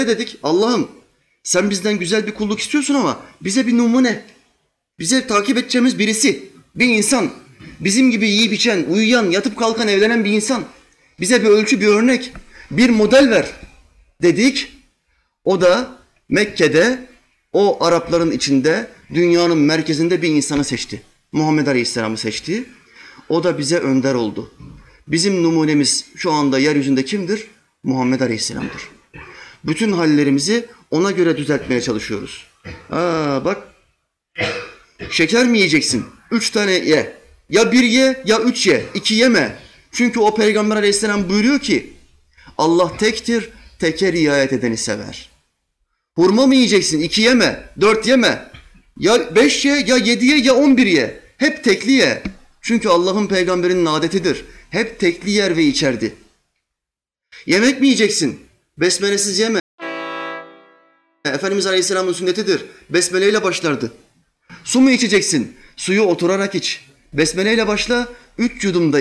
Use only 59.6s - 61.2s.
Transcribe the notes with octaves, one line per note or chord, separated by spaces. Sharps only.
E3 G3 C#4 E4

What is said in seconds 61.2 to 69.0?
Efendimiz Aleyhisselam'ın sünnetidir. Besmeleyle başlardı. Su mu içeceksin? Suyu oturarak iç. Besmeleyle başla, üç yudumda